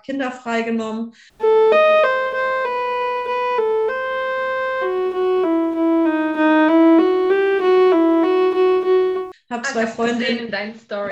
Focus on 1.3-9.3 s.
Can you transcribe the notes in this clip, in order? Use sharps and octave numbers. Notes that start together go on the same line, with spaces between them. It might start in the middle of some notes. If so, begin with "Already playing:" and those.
A4
D#5
C5
C5
B4
B4
A4
C5
F#4
F#4
E4
E4
D#4
D#4
E4
F#4
G4
F#4
E4
F#4
F#4
F#4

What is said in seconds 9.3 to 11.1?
Habe zwei Freundinnen in deinen Story.